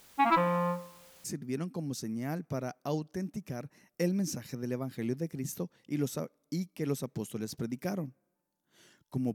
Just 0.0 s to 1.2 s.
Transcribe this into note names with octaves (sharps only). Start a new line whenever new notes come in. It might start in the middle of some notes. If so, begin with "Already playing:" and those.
C#4
A#3
E4
F3